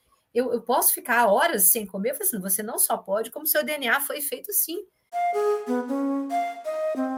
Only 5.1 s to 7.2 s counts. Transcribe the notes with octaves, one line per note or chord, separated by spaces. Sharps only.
F5
G#4
B3
C#4
F5
D#5
C4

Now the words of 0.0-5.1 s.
Eu, eu posso ficar horas sem comer? Eu falo assim: você não só pode, como seu DNA foi feito assim.